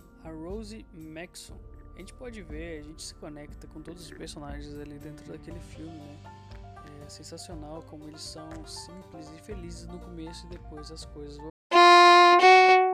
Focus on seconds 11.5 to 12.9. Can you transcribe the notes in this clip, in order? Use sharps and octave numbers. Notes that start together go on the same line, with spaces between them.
F4
F#4